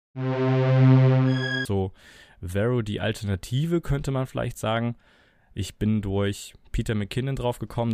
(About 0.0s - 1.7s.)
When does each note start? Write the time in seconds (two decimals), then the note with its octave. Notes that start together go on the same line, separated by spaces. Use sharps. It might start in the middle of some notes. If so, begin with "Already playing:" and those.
0.14 C3
1.24 G#6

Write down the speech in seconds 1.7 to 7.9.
so Vero die Alternative, könnte man vielleicht sagen. Ich bin durch Peter McKinnon draufgekommen.